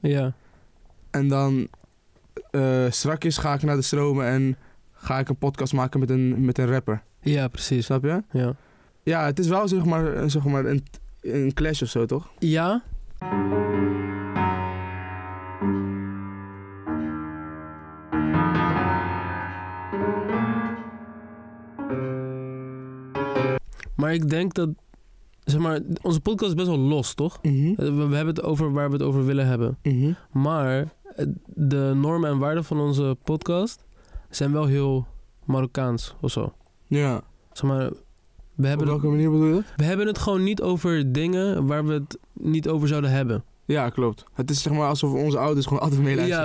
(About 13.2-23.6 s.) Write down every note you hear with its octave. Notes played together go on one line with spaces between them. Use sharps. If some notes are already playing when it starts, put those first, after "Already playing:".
F#3
G2 G3
G#2 G#3
G2 G3
F#2 F#3
G2 G3
D#2 D#3
D#2 D#3
F2 F3
F2 F3
F3
F#2 F#3
G3
G#2 G#3
A3
A#2 A#3
C#4
C3 C4
C#3 C#4
C3 C4